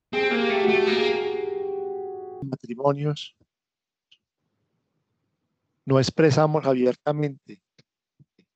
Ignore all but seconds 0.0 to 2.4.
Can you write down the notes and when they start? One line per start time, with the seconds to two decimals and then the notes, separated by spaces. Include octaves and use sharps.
0.13 C4 G#4
0.31 A#3 G4
0.50 A3 G4
0.63 F#4
0.68 A3 G4
0.87 A#3
0.97 G#4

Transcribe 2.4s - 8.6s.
matrimonios, no expresamos abiertamente